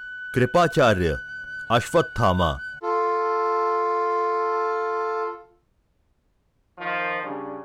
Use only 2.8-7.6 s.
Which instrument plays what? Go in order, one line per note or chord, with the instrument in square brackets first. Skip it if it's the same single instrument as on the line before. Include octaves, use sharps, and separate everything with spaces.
[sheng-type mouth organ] F4 A4
[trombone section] D#3 F3
C#3 G3 D4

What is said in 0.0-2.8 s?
कृपाचार्य, अश्वत्थामा,